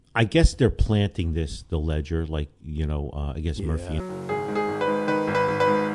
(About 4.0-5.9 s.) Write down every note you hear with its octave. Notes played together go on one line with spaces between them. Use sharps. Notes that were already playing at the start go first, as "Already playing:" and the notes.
Already playing: F#3
F#1
G#1 G#4
G#2
G#4
G#1
B4
G#2
D#3 B4
G#1
B4
G#1
B4
G#2